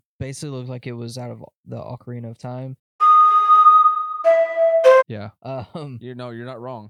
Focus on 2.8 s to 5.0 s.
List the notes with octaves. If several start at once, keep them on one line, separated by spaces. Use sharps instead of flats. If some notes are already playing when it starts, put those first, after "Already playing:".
D#6
E5
C5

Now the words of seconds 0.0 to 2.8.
basically looked like it was out of the Ocarina of Time.